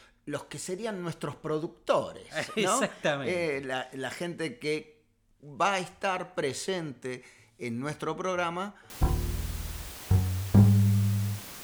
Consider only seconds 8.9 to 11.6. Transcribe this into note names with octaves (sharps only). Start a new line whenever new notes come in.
D#1 A#1
F#2
G#2 G3